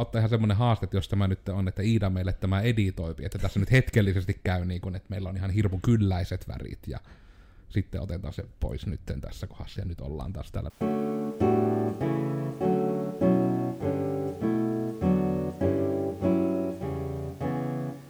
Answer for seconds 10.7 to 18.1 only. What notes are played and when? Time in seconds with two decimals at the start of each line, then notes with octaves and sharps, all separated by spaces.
10.81 D3 A3 C#4 F#4
11.40 A2 G3 B3 D4 F#4
12.01 C#3 E3 A3 E4
12.61 D3 F#3 A3 C#4 F#4
13.21 B2 F#3 C#4 E4
13.80 G2 D3 G3 C#4
14.41 B2 A3 E4
15.01 E2 D3 F#3 B3 D4
15.61 G2 D3 G3 C#4 E4
16.20 G2 F#3 C#4 E4
16.81 E2 C#3 G3
17.40 C#3 E3 B3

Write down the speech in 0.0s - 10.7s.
ottaa ihan semmoinen haaste, jos tämä nyt on, että Iida meille tämä editoipi, että tässä nyt hetkellisesti käy niin kuin, että meillä on ihan hirmu kylläiset värit ja sitten otetaan se pois nyt tässä kohdassa ja nyt ollaan taas täällä